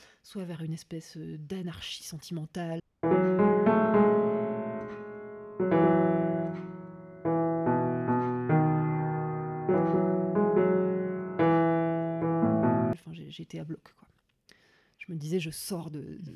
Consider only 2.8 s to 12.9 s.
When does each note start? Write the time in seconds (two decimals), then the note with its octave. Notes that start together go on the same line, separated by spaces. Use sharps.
3.03 E3
3.11 F#3
3.39 G#3
3.66 A3
3.94 G#3
5.60 F#3
5.71 E3
5.83 F#3
7.25 E3
7.66 B2
8.08 B2
8.49 D#3
9.69 F#3
9.74 E3
9.93 F#3
10.35 G#3
10.56 F#3
11.39 E3
12.22 E3
12.42 A2
12.63 B2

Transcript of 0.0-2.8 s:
soit vers une espèce d'anarchie sentimentale.